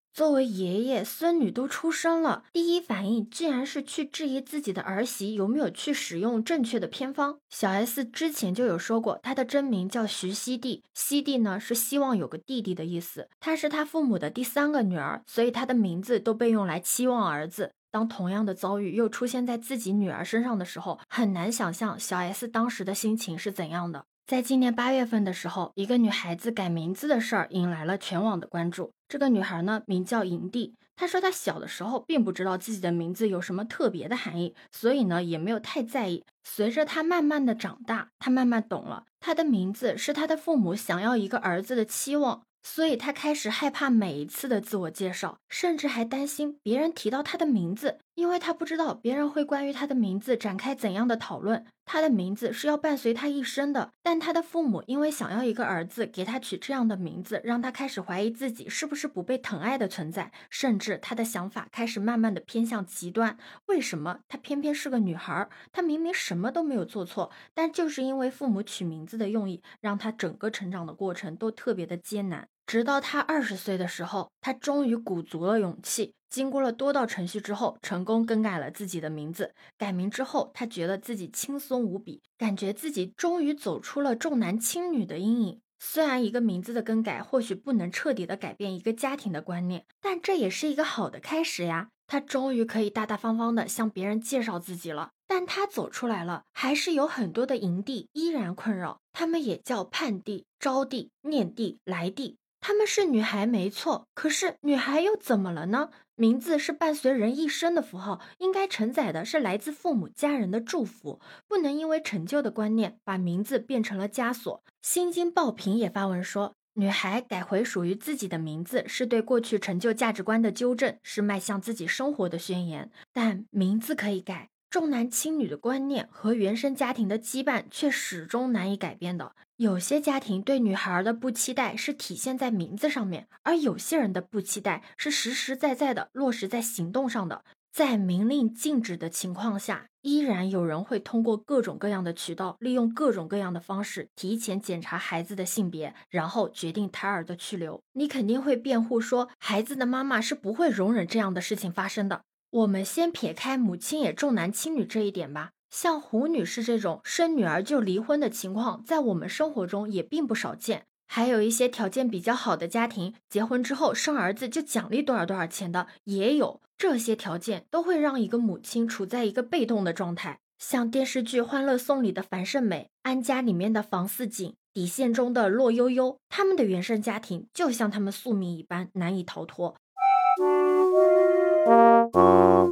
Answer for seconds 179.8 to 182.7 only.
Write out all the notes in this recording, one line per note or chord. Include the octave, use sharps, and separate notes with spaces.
F#5 G5 E6
D4 F#4
F4 D#5
A#3 G4
F#2 F4 C#6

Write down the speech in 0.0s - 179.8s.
作为爷爷，孙女都出生了，第一反应竟然是去质疑自己的儿媳有没有去使用正确的偏方。小 S 之前就有说过，她的真名叫徐熙娣，熙娣呢是希望有个弟弟的意思。她是她父母的第三个女儿，所以她的名字都被用来期望儿子。当同样的遭遇又出现在自己女儿身上的时候，很难想象小 S 当时的心情是怎样的。在今年八月份的时候，一个女孩子改名字的事儿引来了全网的关注。这个女孩呢，名叫营地。她说她小的时候并不知道自己的名字有什么特别的含义，所以呢也没有太在意。随着她慢慢的长大，她慢慢懂了，她的名字是她的父母想要一个儿子的期望。所以她开始害怕每一次的自我介绍，甚至还担心别人提到她的名字，因为他不知道别人会关于他的名字展开怎样的讨论。他的名字是要伴随他一生的，但他的父母因为想要一个儿子，给他取这样的名字，让他开始怀疑自己是不是不被疼爱的存在，甚至他的想法开始慢慢的偏向极端。为什么他偏偏是个女孩？他明明什么都没有做错，但就是因为父母取名字的用意，让他整个成长的过程都特别的艰难。直到他二十岁的时候，他终于鼓足了勇气，经过了多道程序之后，成功更改了自己的名字。改名之后，他觉得自己轻松无比，感觉自己终于走出了重男轻女的阴影。虽然一个名字的更改或许不能彻底的改变一个家庭的观念，但这也是一个好的开始呀。他终于可以大大方方的向别人介绍自己了。但他走出来了，还是有很多的营地依然困扰。他们也叫盼地、招娣、念地、来地。她们是女孩没错，可是女孩又怎么了呢？名字是伴随人一生的符号，应该承载的是来自父母家人的祝福，不能因为陈旧的观念把名字变成了枷锁。新京报评也发文说，女孩改回属于自己的名字是对过去陈旧价值观的纠正，是迈向自己生活的宣言。但名字可以改。重男轻女的观念和原生家庭的羁绊却始终难以改变的。有些家庭对女孩的不期待是体现在名字上面，而有些人的不期待是实实在在的落实在行动上的。在明令禁止的情况下，依然有人会通过各种各样的渠道，利用各种各样的方式提前检查孩子的性别，然后决定胎儿的去留。你肯定会辩护说，孩子的妈妈是不会容忍这样的事情发生的。我们先撇开母亲也重男轻女这一点吧。像胡女士这种生女儿就离婚的情况，在我们生活中也并不少见。还有一些条件比较好的家庭，结婚之后生儿子就奖励多少多少钱的也有。这些条件都会让一个母亲处在一个被动的状态。像电视剧《欢乐颂》里的樊胜美，《安家》里面的房似锦，《底线》中的骆悠悠，他们的原生家庭就像他们宿命一般难以逃脱。